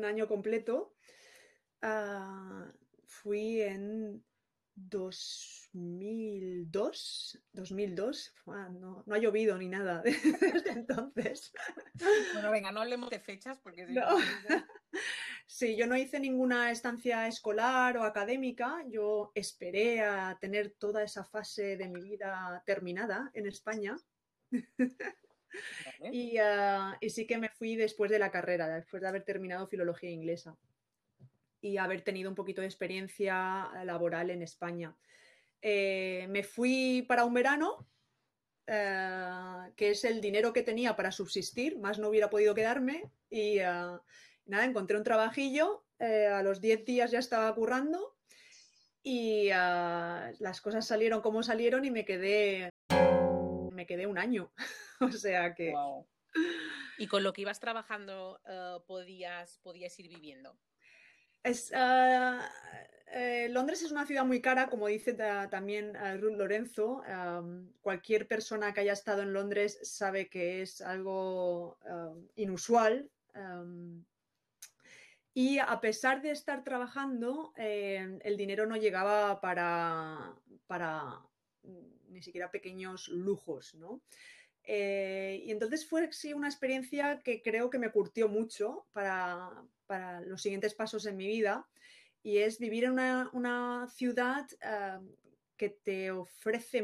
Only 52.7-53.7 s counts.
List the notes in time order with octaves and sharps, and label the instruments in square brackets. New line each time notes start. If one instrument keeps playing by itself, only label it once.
[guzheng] F2 F#3 C4 G#5 C6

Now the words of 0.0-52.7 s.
año completo. Uh, fui en 2002, 2002, no, no, ha llovido ni nada desde entonces. Bueno, venga, no hablemos de fechas porque si no. Sí, yo no hice ninguna estancia escolar o académica, yo esperé a tener toda esa fase de mi vida terminada en España. Vale. y, uh, y sí que me fui después de la carrera, después de haber terminado filología inglesa y haber tenido un poquito de experiencia laboral en España. Eh, me fui para un verano, eh, que es el dinero que tenía para subsistir, más no hubiera podido quedarme y uh, nada, encontré un trabajillo, eh, a los 10 días ya estaba currando y las cosas salieron como salieron y me quedé,